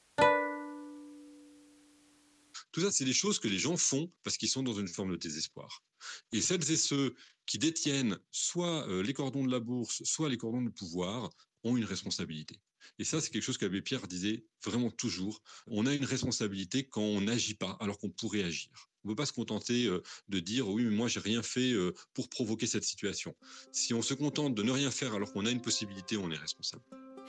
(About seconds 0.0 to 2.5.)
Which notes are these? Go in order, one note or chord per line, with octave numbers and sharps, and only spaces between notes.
D4 B4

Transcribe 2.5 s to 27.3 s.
Tout ça, c'est des choses que les gens font parce qu'ils sont dans une forme de désespoir. Et celles et ceux qui détiennent soit euh, les cordons de la bourse, soit les cordons du pouvoir ont une responsabilité. Et ça, c'est quelque chose qu'Abbé Pierre disait vraiment toujours. On a une responsabilité quand on n'agit pas, alors qu'on pourrait agir. On ne peut pas se contenter euh, de dire oui, mais moi, j'ai rien fait euh, pour provoquer cette situation. Si on se contente de ne rien faire alors qu'on a une possibilité, on est responsable.